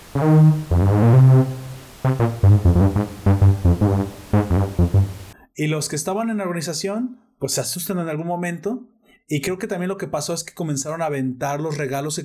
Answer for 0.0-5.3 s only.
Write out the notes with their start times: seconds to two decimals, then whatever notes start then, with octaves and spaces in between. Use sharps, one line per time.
0.15 C#3
0.22 D#3
0.71 F2
0.82 G2
0.91 G#2
1.02 A#2
1.13 C3
2.05 C3
2.20 A#2
2.43 G2
2.50 G#2
2.65 F2
2.75 F2
2.81 G2
2.96 G#2
3.26 G2
3.41 G2
3.65 F2
3.81 G#2
3.87 G2
4.33 G#2
4.50 F2
4.56 G2
4.79 F2
4.94 G2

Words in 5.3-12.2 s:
Y los que estaban en la organización, pues se asustan en algún momento Y creo que también lo que pasó es que comenzaron a aventar los regalos que